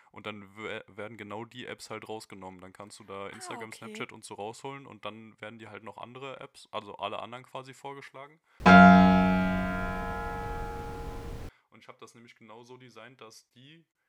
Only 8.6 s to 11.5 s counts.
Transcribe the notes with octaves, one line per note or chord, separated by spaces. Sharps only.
F#2 F5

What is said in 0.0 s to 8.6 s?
Und dann wer- werden genau die Apps halt rausgenommen. Dann kannst du da Instagram, okay. Snapchat und so rausholen und dann werden dir halt noch andere Apps, also alle anderen quasi vorgeschlagen.